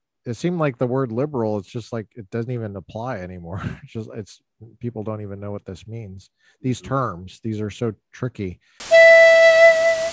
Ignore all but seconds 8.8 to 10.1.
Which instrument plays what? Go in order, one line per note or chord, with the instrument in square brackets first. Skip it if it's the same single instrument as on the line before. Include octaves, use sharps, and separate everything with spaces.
[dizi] E5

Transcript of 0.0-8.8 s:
it seemed like the word liberal, it's just like it doesn't even apply anymore. It's just, it's people don't even know what this means. These terms, these are so tricky.